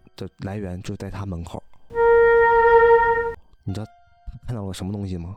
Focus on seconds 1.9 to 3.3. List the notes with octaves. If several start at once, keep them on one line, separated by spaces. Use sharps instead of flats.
A#4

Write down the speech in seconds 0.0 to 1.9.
的来源就在他门口。